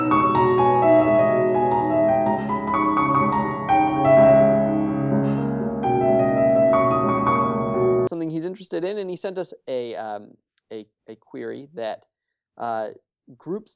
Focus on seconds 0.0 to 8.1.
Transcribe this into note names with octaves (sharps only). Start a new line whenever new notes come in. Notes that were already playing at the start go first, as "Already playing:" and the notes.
Already playing: B2 B3 D#4 E6
G#3 C#6
B2 A#5
B3 G#5
D#4 E5
E5
G#3
D#5
B2
B3 G#5
A#5
D#4
E5
G#3
G5
C#2 A#5
G#3 B5
B5
D#4 C#6
C#3 C#6
C#6
C#2
A#5
G#3
D#4 G5
G5
C#3
E5
C#2
E5
G#3
D#4
C#3
C#2
A#3
C#2
B2 G5
E5
C#2
D#5
A#3
E5
C#2 E5
C#6
B2
D#6
C#2
C#6
A#3 C#6
C#2
B2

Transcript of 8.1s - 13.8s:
something he's interested in. And he sent us a um, a, a query that groups